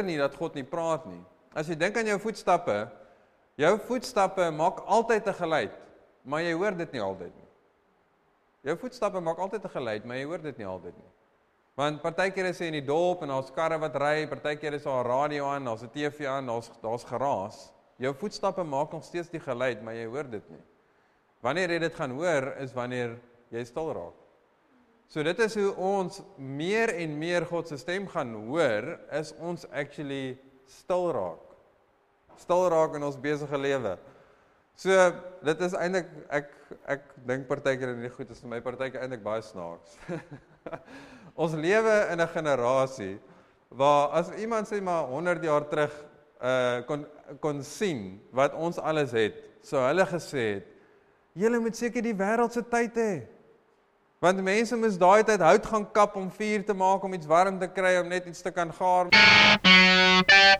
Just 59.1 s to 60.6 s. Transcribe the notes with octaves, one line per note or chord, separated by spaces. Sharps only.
G#3 A4
F#3
D5 G5